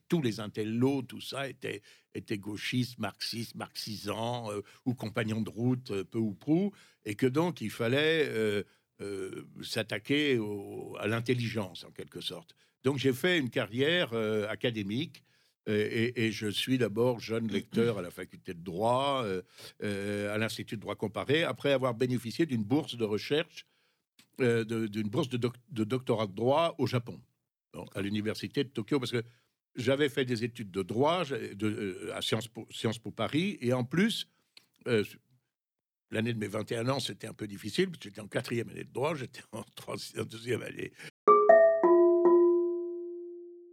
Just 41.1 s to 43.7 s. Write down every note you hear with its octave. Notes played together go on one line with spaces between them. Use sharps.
G#4
E5
F4
F4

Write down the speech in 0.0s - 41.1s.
Tous les intellos, tout ça, étaient, étaient gauchistes, marxistes, marxisants euh, ou compagnons de route, euh, peu ou prou, et que donc il fallait s'attaquer à l'intelligence en quelque sorte. Donc j'ai fait une carrière académique. Et, je suis d'abord jeune lecteur à la faculté de droit, à l'Institut de droit comparé, après avoir bénéficié d'une bourse de recherche, euh, d'une bourse de, doc- de doctorat de droit au Japon, à l'université de Tokyo, parce que j'avais fait des études de droit de, euh, à Sciences Po, Sciences Po Paris, et en plus, euh, L'année de mes 21 ans, c'était un peu difficile, parce que j'étais en quatrième année de droit, j'étais en, en deuxième année